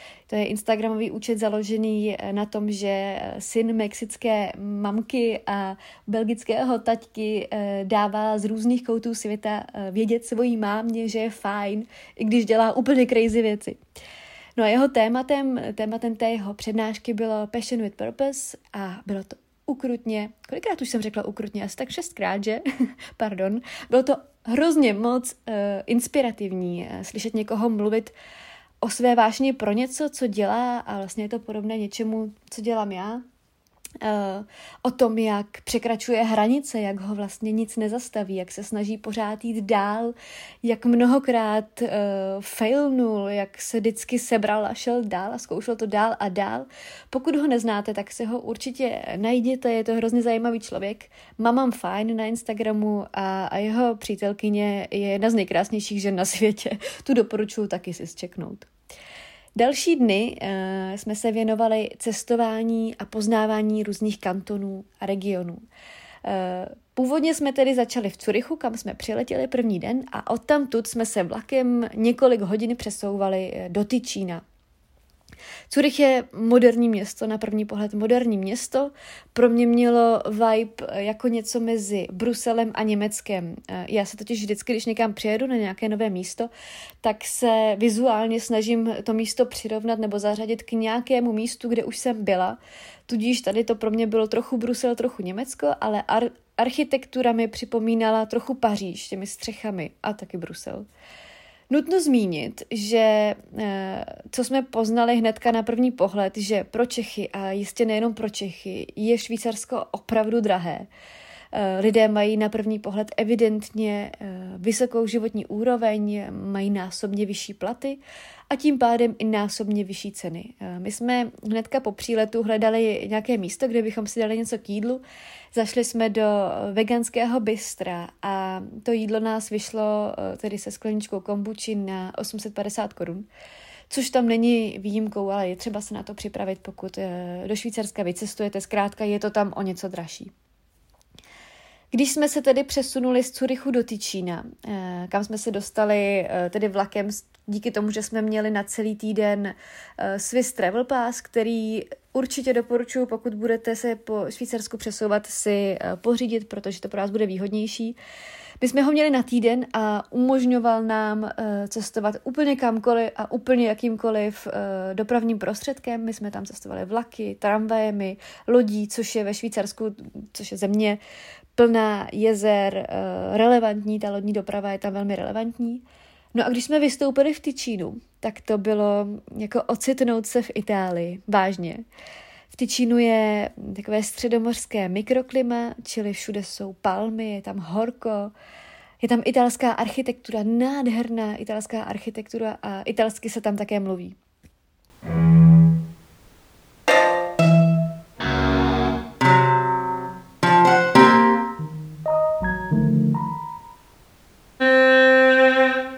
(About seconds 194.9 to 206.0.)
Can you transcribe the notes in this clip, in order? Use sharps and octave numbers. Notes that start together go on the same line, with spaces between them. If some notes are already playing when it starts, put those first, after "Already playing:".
E2
F3 D5 D#5
E3 E5
C#2 F#2 A#3
C3 F#3
F3
C5 F#5
A#3 C4 G4
D#3
D#5 A#5 D#6
A1 F#3 A#5 G#6
D3 D#3 F3 A3
A#5 B5
C4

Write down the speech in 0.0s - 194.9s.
to je Instagramový účet založený na tom, že syn mexické mamky a belgického taťky dává z různých koutů světa vědět svojí mámě, že je fajn, i když dělá úplně crazy věci. No a jeho tématem, tématem té jeho přednášky bylo Passion with Purpose a bylo to ukrutně, kolikrát už jsem řekla ukrutně, asi tak šestkrát, že? Pardon. Bylo to hrozně moc uh, inspirativní uh, slyšet někoho mluvit o své vášni pro něco, co dělá a vlastně je to podobné něčemu, co dělám já, o tom, jak překračuje hranice, jak ho vlastně nic nezastaví, jak se snaží pořád jít dál, jak mnohokrát uh, failnul, jak se vždycky sebral a šel dál a zkoušel to dál a dál. Pokud ho neznáte, tak si ho určitě najděte, je to hrozně zajímavý člověk. Mamam Fine na Instagramu a, a jeho přítelkyně je jedna z nejkrásnějších žen na světě. Tu doporučuji taky si zčeknout. Další dny uh, jsme se věnovali cestování a poznávání různých kantonů a regionů. Uh, původně jsme tedy začali v Curychu, kam jsme přiletěli první den a odtamtud jsme se vlakem několik hodin přesouvali eh, do Tyčína. Zurich je moderní město, na první pohled moderní město. Pro mě mělo vibe jako něco mezi Bruselem a Německem. Já se totiž vždycky, když někam přijedu na nějaké nové místo, tak se vizuálně snažím to místo přirovnat nebo zařadit k nějakému místu, kde už jsem byla. Tudíž tady to pro mě bylo trochu Brusel, trochu Německo, ale ar- architektura mi připomínala trochu Paříž těmi střechami a taky Brusel. Nutno zmínit, že eh, co jsme poznali hnedka na první pohled, že pro Čechy a jistě nejenom pro Čechy je Švýcarsko opravdu drahé. Eh, lidé mají na první pohled evidentně eh, vysokou životní úroveň, mají násobně vyšší platy a tím pádem i násobně vyšší ceny. My jsme hnedka po příletu hledali nějaké místo, kde bychom si dali něco k jídlu. Zašli jsme do veganského bystra a to jídlo nás vyšlo tedy se skleničkou kombuči na 850 korun což tam není výjimkou, ale je třeba se na to připravit, pokud do Švýcarska vycestujete. Zkrátka je to tam o něco dražší. Když jsme se tedy přesunuli z Curychu do Tyčína, eh, kam jsme se dostali eh, tedy vlakem díky tomu, že jsme měli na celý týden eh, Swiss Travel Pass, který určitě doporučuji, pokud budete se po Švýcarsku přesouvat, si pořídit, protože to pro vás bude výhodnější. My jsme ho měli na týden a umožňoval nám cestovat úplně kamkoliv a úplně jakýmkoliv dopravním prostředkem. My jsme tam cestovali vlaky, tramvajemi, lodí, což je ve Švýcarsku, což je země plná jezer, eh, relevantní, ta lodní doprava je tam velmi relevantní. No a když jsme vystoupili v Tyčínu, tak to bylo jako ocitnout se v Itálii, vážně. V Tyčínu je takové středomořské mikroklima, čili všude jsou palmy, je tam horko, je tam italská architektura, nádherná italská architektura a italsky se tam také mluví.